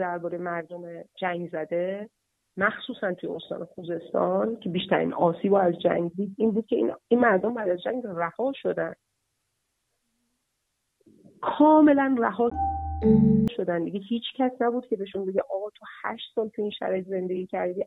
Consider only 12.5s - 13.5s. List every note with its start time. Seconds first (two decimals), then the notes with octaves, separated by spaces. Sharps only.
12.52 D#2 G5
13.02 D3 G3 A3 A4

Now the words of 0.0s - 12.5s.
درباره مردم جنگ زده مخصوصا توی استان خوزستان که بیشترین آسیب از جنگ دید این بود که این, این مردم بعد از جنگ رها شدن. کاملا رها